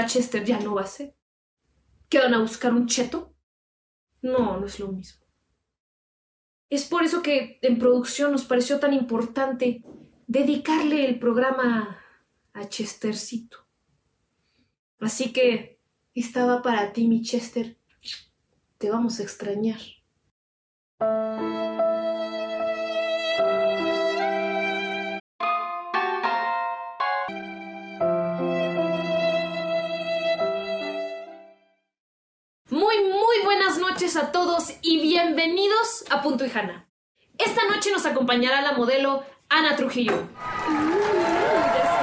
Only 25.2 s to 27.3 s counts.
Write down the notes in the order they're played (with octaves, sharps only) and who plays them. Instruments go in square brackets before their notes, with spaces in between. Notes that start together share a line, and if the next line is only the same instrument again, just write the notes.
[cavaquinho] F4 D#6
F#4 G4 G5 A5
C5 F5 A#5
C#5 F#5 G#5 C6